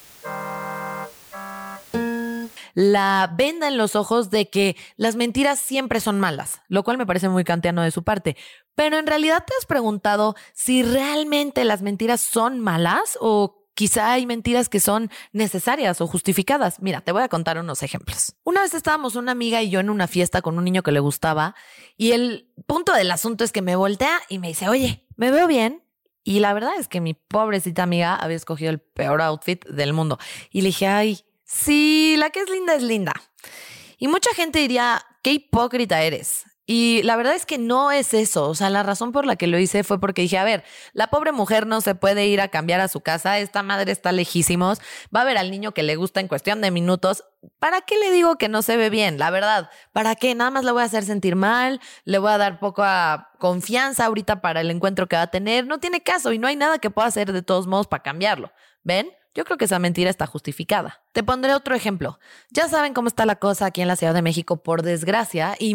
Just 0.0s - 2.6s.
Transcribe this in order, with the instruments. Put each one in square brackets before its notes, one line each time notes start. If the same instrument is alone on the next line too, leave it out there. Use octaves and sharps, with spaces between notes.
[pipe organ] D#3 G3 C5
G3 C#5 E5
[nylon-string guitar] A#3 [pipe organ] G#6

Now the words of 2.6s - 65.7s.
la venda en los ojos de que las mentiras siempre son malas, lo cual me parece muy kantiano de su parte. Pero en realidad te has preguntado si realmente las mentiras son malas o Quizá hay mentiras que son necesarias o justificadas. Mira, te voy a contar unos ejemplos. Una vez estábamos una amiga y yo en una fiesta con un niño que le gustaba y el punto del asunto es que me voltea y me dice, oye, ¿me veo bien? Y la verdad es que mi pobrecita amiga había escogido el peor outfit del mundo. Y le dije, ay, sí, la que es linda es linda. Y mucha gente diría, qué hipócrita eres. Y la verdad es que no es eso. O sea, la razón por la que lo hice fue porque dije, a ver, la pobre mujer no se puede ir a cambiar a su casa, esta madre está lejísimos, va a ver al niño que le gusta en cuestión de minutos. ¿Para qué le digo que no se ve bien? La verdad, ¿para qué? Nada más le voy a hacer sentir mal, le voy a dar poca confianza ahorita para el encuentro que va a tener. No tiene caso y no hay nada que pueda hacer de todos modos para cambiarlo. ¿Ven? Yo creo que esa mentira está justificada. Te pondré otro ejemplo. Ya saben cómo está la cosa aquí en la Ciudad de México, por desgracia, y